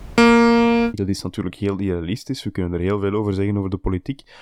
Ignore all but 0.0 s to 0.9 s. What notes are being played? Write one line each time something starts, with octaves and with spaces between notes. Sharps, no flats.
A#3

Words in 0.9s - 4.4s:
Dat is natuurlijk heel idealistisch. We kunnen er heel veel over zeggen over de politiek.